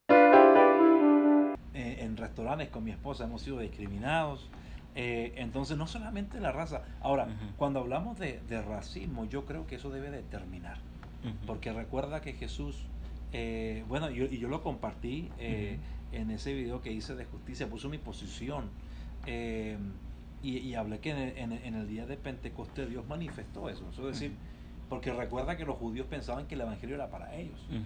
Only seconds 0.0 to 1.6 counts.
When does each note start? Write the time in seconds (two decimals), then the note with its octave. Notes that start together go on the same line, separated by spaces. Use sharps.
0.09 D4 F4 B4
0.28 B4
0.32 E4 G4 C5
0.55 G4 B4 D5
0.78 E4
1.01 D4
1.23 D4